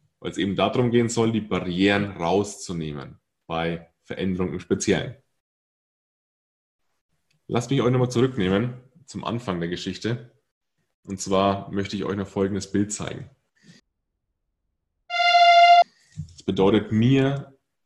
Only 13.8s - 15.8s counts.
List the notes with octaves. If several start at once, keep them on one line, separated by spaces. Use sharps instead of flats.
F5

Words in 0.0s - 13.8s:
weil es eben darum gehen soll, die Barrieren rauszunehmen bei Veränderungen im Speziellen. Lasst mich euch nochmal zurücknehmen zum Anfang der Geschichte. Und zwar möchte ich euch noch folgendes Bild zeigen.